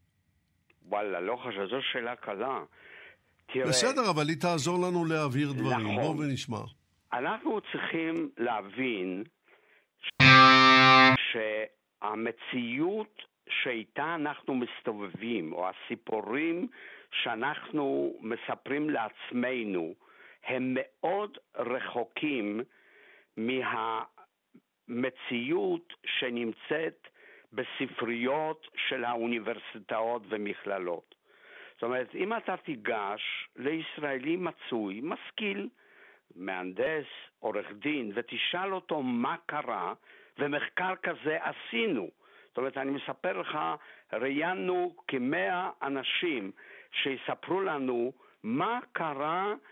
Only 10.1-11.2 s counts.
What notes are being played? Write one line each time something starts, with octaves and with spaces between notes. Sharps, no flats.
C3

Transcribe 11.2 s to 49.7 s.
שהמציאות שאיתה אנחנו מסתובבים, או הסיפורים שאנחנו מספרים לעצמנו, הם מאוד רחוקים מהמציאות שנמצאת בספריות של האוניברסיטאות ומכללות. זאת אומרת, אם אתה תיגש לישראלי מצוי, משכיל, מהנדס, עורך דין, ותשאל אותו מה קרה, ומחקר כזה עשינו. זאת אומרת, אני מספר לך, ראיינו כמאה אנשים שיספרו לנו מה קרה